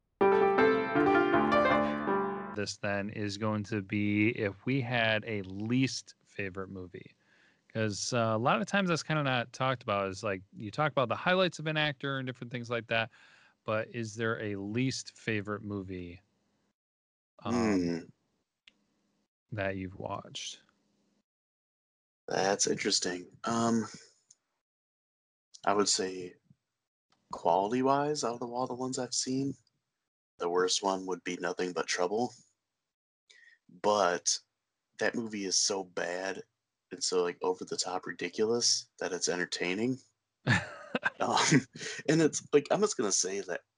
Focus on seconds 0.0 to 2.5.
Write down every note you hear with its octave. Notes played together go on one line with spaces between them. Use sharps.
G3 G4
A4
G4
C4 A4
D3 F4
G4
F4
D2 F4
D5
C5
D2 D5
G3